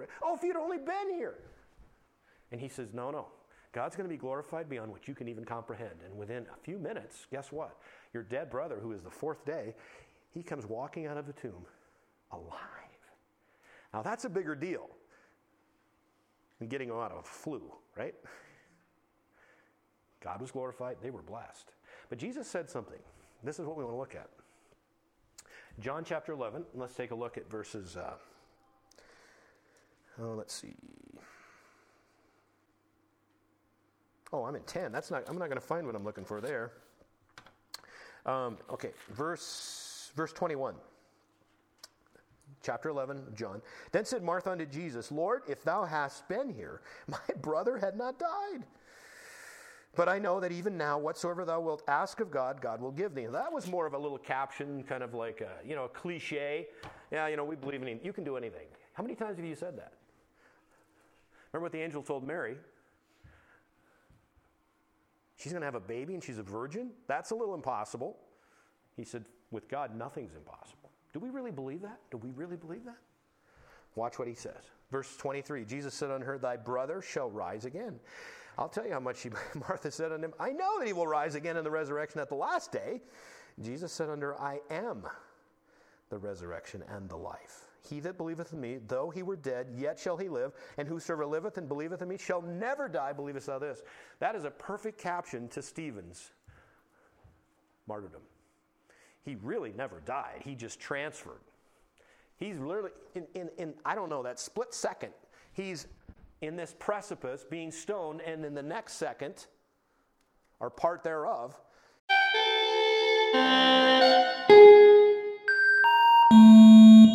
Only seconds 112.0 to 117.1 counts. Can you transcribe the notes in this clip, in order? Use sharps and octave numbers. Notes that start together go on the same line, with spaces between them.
G5
A4
C4
F#5
G#4
G6
A#5
A3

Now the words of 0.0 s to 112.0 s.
Right? Oh, if you'd only been here. And he says, No, no. God's going to be glorified beyond what you can even comprehend. And within a few minutes, guess what? Your dead brother, who is the fourth day, he comes walking out of the tomb alive. Now, that's a bigger deal than getting him out of a flu, right? God was glorified, they were blessed. But Jesus said something. This is what we want to look at. John chapter 11, let's take a look at verses. Uh, oh, let's see. Oh, I'm in 10. That's not, I'm not going to find what I'm looking for there. Um, okay, verse, verse 21 chapter 11 John. Then said Martha unto Jesus, Lord, if thou hadst been here, my brother had not died. But I know that even now, whatsoever thou wilt ask of God, God will give thee. that was more of a little caption, kind of like a, you know, a cliche. Yeah, you know, we believe in you can do anything. How many times have you said that? Remember what the angel told Mary? She's going to have a baby and she's a virgin? That's a little impossible. He said, with God, nothing's impossible. Do we really believe that? Do we really believe that? Watch what he says. Verse 23 Jesus said unto her, Thy brother shall rise again. I'll tell you how much she, Martha said unto him, I know that he will rise again in the resurrection at the last day. Jesus said unto her, I am the resurrection and the life. He that believeth in me, though he were dead, yet shall he live, and whosoever liveth and believeth in me shall never die. Believest thou this? That is a perfect caption to Stephen's martyrdom. He really never died, he just transferred. He's literally, in, in, in, I don't know, that split second, he's in this precipice being stoned, and in the next second, or part thereof,